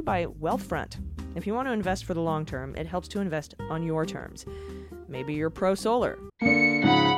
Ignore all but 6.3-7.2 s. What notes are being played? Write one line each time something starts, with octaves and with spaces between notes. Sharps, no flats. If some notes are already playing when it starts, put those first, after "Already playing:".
D3 A#3 C#7
G#2 C#3 F3 F#5 B5